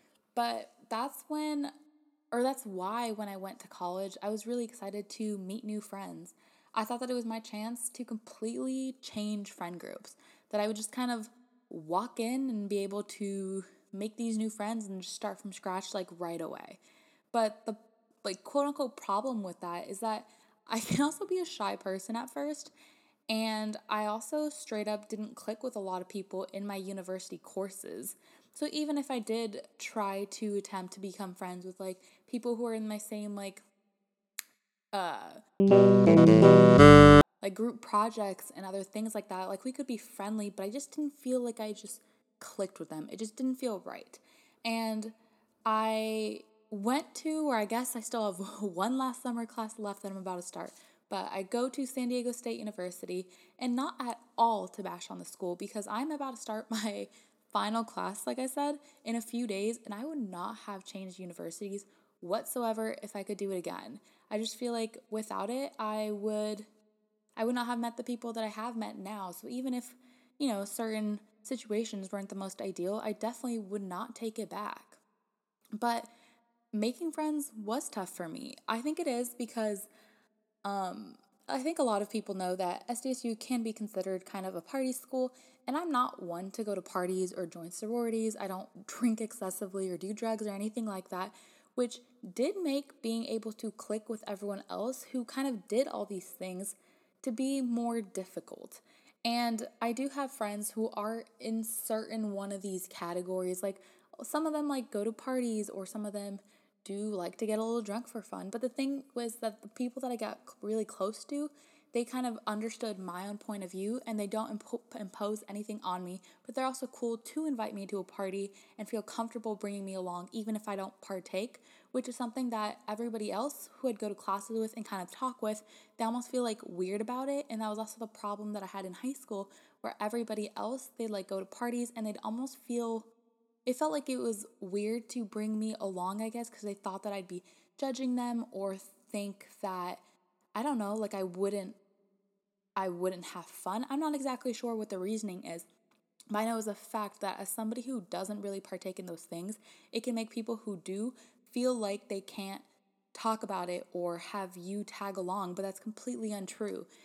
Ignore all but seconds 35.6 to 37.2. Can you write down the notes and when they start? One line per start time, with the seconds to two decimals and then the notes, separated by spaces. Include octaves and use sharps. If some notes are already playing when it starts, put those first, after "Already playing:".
Already playing: G3
35.70 B2 G3
36.07 A2 E3
36.16 B2
36.26 A2
36.42 B2 G3
36.78 G1 D3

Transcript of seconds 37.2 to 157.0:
like group projects and other things like that, like we could be friendly, but I just didn't feel like I just clicked with them. It just didn't feel right. And I went to, or I guess I still have one last summer class left that I'm about to start, but I go to San Diego State University and not at all to bash on the school because I'm about to start my final class, like I said, in a few days, and I would not have changed universities whatsoever if I could do it again. I just feel like without it, I would I would not have met the people that I have met now. So even if, you know, certain situations weren't the most ideal, I definitely would not take it back. But making friends was tough for me. I think it is because um, I think a lot of people know that SDSU can be considered kind of a party school, and I'm not one to go to parties or join sororities. I don't drink excessively or do drugs or anything like that, which did make being able to click with everyone else who kind of did all these things to be more difficult. And I do have friends who are in certain one of these categories. Like some of them like go to parties or some of them do like to get a little drunk for fun. But the thing was that the people that I got really close to, they kind of understood my own point of view and they don't impo- impose anything on me, but they're also cool to invite me to a party and feel comfortable bringing me along, even if I don't partake, which is something that everybody else who I'd go to classes with and kind of talk with, they almost feel like weird about it. And that was also the problem that I had in high school, where everybody else, they'd like go to parties and they'd almost feel it felt like it was weird to bring me along, I guess, because they thought that I'd be judging them or think that I don't know, like I wouldn't I wouldn't have fun. I'm not exactly sure what the reasoning is. But I know it's a fact that as somebody who doesn't really partake in those things, it can make people who do feel like they can't talk about it or have you tag along, but that's completely untrue.